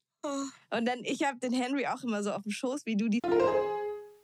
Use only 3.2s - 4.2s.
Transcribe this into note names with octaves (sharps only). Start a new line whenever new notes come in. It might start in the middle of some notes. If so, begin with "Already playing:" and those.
F4
A#4
C5
G#4